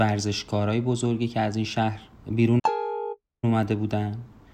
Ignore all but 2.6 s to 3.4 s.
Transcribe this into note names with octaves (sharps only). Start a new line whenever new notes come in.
G#4 A#4 G#5 A5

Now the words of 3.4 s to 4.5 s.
اومده بودن.